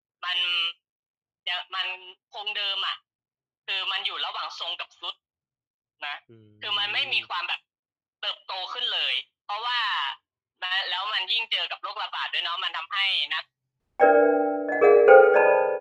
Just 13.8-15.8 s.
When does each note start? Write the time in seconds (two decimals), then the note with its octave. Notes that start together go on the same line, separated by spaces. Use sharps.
14.00 D4 A#4 B4 D5 E5 G5
14.68 D#5 F#5
14.81 G#4 A#4 D5 F5 F#5
15.08 A4 B4 C5 F5 G5
15.34 D5 D#5 A5 B5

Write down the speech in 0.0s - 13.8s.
มันยังมันคงเดิมอะคือมันอยู่ระหว่างทรงกับทรุดนะอืคือมันไม่มีมความแบบเติบโตขึ้นเลยเพราะว่านะแล้วมันยิ่งเจอกับโรคระบาดด้วยเนาะมันทำให้นัก